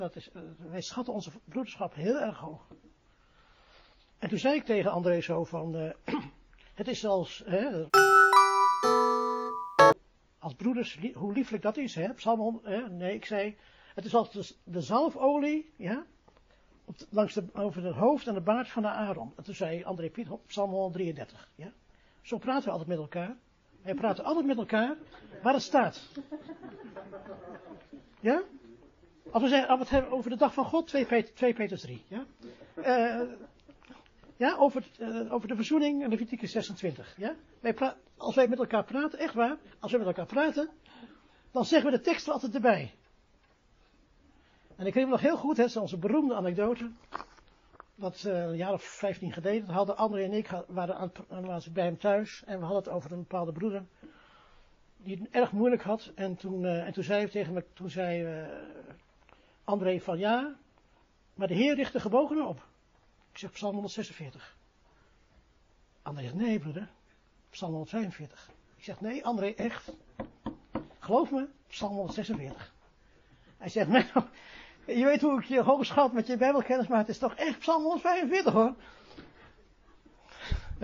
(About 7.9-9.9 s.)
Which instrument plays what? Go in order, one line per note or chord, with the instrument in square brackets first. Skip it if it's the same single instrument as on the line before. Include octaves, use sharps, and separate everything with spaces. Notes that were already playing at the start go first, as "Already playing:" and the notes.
[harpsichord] G4 F#5 G#5 [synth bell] E6 F#6
[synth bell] B5 D6
[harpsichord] B3 A4
[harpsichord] D3 E3 A#4 [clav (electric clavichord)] A4 C#5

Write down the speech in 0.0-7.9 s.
Dat is, eh, wij schatten onze broederschap heel erg hoog. En toen zei ik tegen André zo van, uh, het is als,